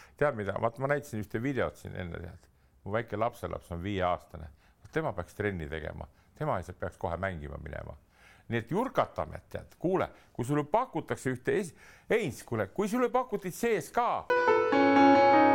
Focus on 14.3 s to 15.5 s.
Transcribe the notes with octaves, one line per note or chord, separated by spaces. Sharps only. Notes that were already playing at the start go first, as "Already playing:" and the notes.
Already playing: B4
A4
C#4
C#4
C#4
D#4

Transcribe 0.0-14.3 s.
tead mida, vaata ma näitasin ühte videot siin enne, tead, mu väike lapselaps on viieaastane, tema peaks trenni tegema, tema ei peaks kohe mängima minema nii et Jurkatamet, tead, kuule, kui sulle pakutakse ühte es..., Heinz, kuule, kui sulle pakuti CSKA,